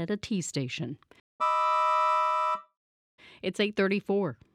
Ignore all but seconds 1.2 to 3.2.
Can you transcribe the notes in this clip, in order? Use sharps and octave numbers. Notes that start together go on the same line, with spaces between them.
D#5 B5 D6 E6